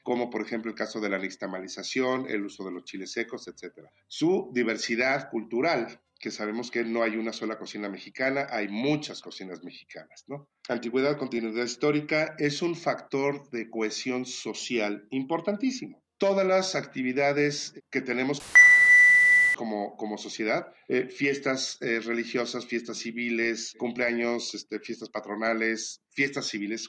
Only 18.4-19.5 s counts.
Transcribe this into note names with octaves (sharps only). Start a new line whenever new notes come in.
B6